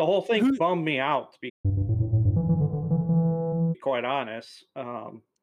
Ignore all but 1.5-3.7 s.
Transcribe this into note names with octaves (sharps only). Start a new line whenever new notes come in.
G2
G2
A2
A2
A2
G2
E3
E3
D3
D3
E3
E3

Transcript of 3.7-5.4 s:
quite honest. Um,